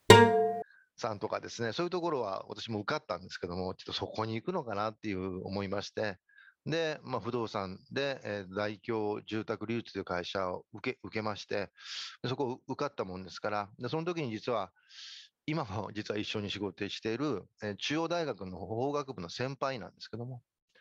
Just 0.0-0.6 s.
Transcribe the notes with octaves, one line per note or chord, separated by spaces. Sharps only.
A#3